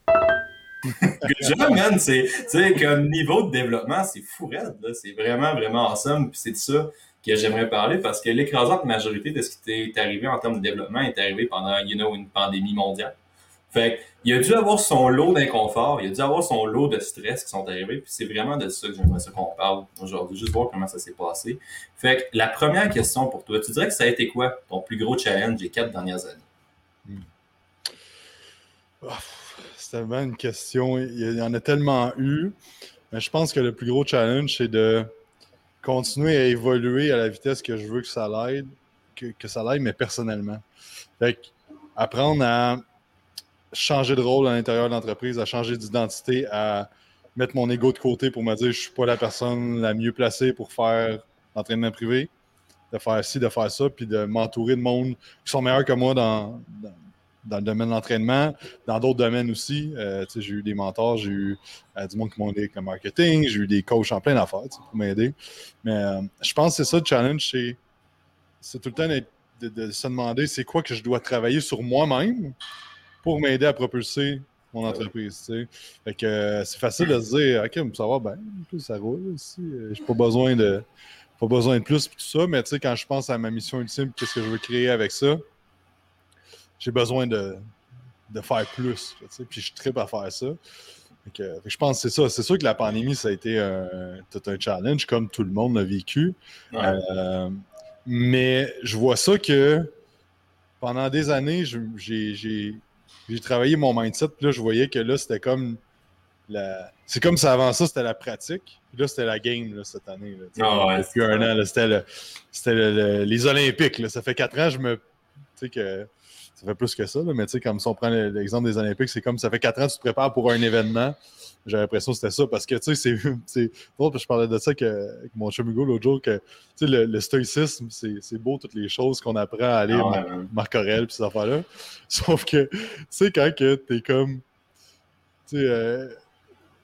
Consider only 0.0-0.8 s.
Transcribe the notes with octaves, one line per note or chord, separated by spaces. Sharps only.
E5
E6
E5
G6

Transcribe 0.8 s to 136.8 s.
Good job, man. C'est, comme niveau de développement, c'est fou raide, C'est vraiment, vraiment awesome. Puis c'est de ça que j'aimerais parler parce que l'écrasante majorité de ce qui t'est arrivé en termes de développement est arrivé pendant, you know, une pandémie mondiale. Fait il a dû avoir son lot d'inconfort, il a dû avoir son lot de stress qui sont arrivés, puis c'est vraiment de ça que j'aimerais qu'on parle aujourd'hui, juste voir comment ça s'est passé. Fait que la première question pour toi, tu dirais que ça a été quoi ton plus gros challenge des quatre dernières années? Hmm. c'est tellement une question, il y en a tellement eu, mais je pense que le plus gros challenge, c'est de continuer à évoluer à la vitesse que je veux que ça l'aide, que, que ça l'aide, mais personnellement. Fait que apprendre à changer de rôle à l'intérieur de l'entreprise, à changer d'identité, à mettre mon ego de côté pour me dire je suis pas la personne la mieux placée pour faire l'entraînement privé, de faire ci, de faire ça, puis de m'entourer de monde qui sont meilleurs que moi dans, dans, le domaine de l'entraînement, dans d'autres domaines aussi. Euh, j'ai eu des mentors, j'ai eu euh, du monde qui m'ont aidé avec le marketing, j'ai eu des coachs en plein d'affaires pour m'aider. Mais euh, je pense que c'est ça le challenge, c'est, c'est tout le temps de, de se demander c'est quoi que je dois travailler sur moi-même pour m'aider à propulser mon entreprise. Tu sais. Fait que euh, c'est facile de se dire, OK, ça va bien, ça roule aussi. Euh, j'ai pas besoin de pas besoin de plus tout ça, mais tu sais, quand je pense à ma mission ultime, qu'est-ce que je veux créer avec ça, j'ai besoin de, de faire plus. Tu sais, puis je tripe à faire ça. Fait que, je pense que c'est ça. C'est sûr que la pandémie, ça a été un, tout un challenge, comme tout le monde l'a vécu. Euh, mais je vois ça que pendant des années, j'ai j'ai travaillé mon mindset, puis là, je voyais que là, c'était comme la... C'est comme ça avant ça, c'était la pratique. Puis là, c'était la game là, cette année. Là, oh, ouais, depuis un an, c'était le... le, les Olympiques. Là. Ça fait quatre ans, je me. Tu sais que ça fait plus que ça, mais tu sais, comme si on prend l'exemple des Olympiques, c'est comme ça fait quatre ans que tu te prépares pour un événement. J'ai l'impression que c'était ça parce que, tu sais, c'est je parlais de ça que, avec mon chum Hugo l'autre jour, que, tu sais, le, le, stoïcisme, c'est beau toutes les choses qu'on apprend à lire, ah Marc Aurel, puis ces affaires-là. Sauf que, tu sais, quand que t'es comme, tu sais, euh,